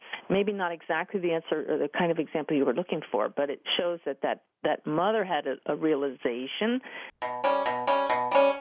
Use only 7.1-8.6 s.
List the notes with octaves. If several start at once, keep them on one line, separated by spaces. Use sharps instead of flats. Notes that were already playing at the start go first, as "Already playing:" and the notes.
B2
G3 C#4
B2
G3 C#4
B2
G3 C#4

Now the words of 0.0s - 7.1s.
maybe not exactly the answer or the kind of example you were looking for, but it shows that that, that mother had a, a realization.